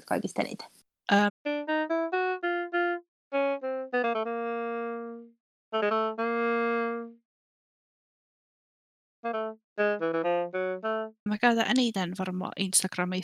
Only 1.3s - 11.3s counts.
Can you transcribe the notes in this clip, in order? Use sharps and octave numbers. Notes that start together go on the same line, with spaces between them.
D4
D#4
E4
F#4
F4
F4
C#4
C4
B3
A#3
A3
A#3
A3
G#3
A3
A#3
A#3
A3
G#3
E3
E3
F3
F#3
A3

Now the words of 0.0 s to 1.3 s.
kaikista eniten? Öö,